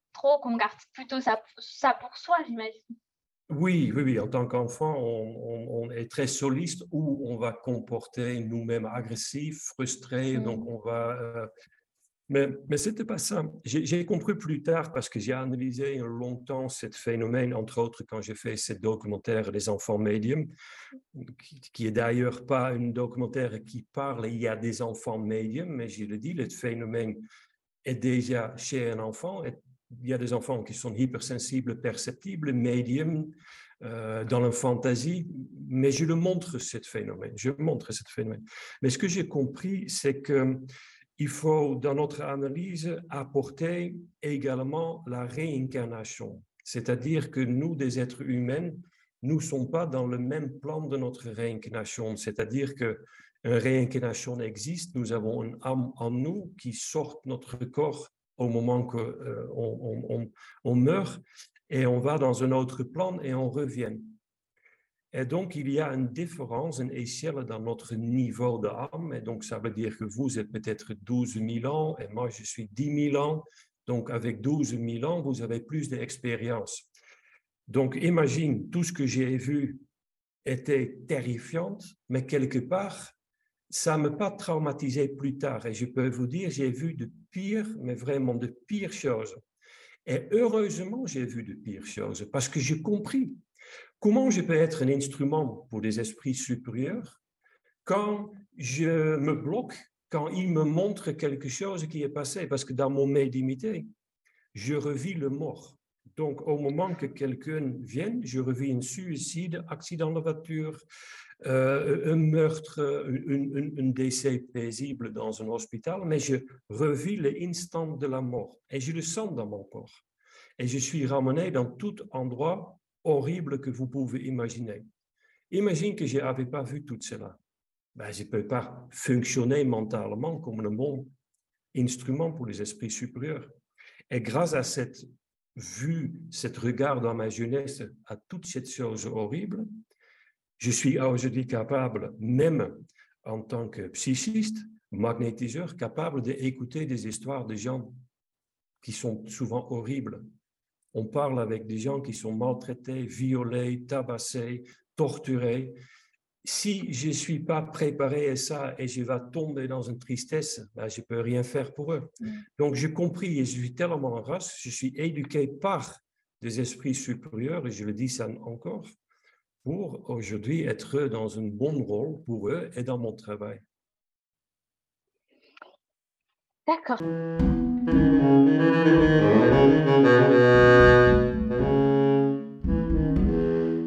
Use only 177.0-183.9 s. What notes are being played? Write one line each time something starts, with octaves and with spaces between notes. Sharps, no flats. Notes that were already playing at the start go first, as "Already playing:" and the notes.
Already playing: E3
B3
E3
D#3 C#4
D#3
C#3
D#3
E3
E3
D#3
E3
D#3 B3
G#2
A2
B2
C#3 B3
D#3
C#3
B2
C#3
B2
C#4
B3
A3
A3
B2
C#3 A3
E3 A3
D#3 C#4
E2 B3